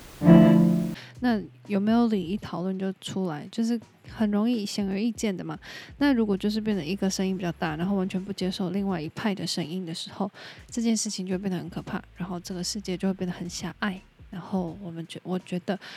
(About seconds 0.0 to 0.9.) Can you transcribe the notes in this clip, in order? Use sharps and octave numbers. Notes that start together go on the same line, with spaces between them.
D3 F3 A3 E4